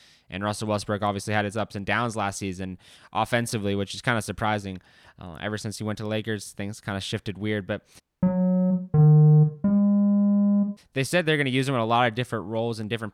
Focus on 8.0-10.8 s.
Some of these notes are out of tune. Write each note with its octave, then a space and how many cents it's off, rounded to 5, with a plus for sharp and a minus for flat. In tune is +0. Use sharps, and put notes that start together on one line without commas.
F#3 -15
D#3 -40
G#3 -40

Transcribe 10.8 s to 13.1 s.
they said they're going to use him in a lot of different roles and different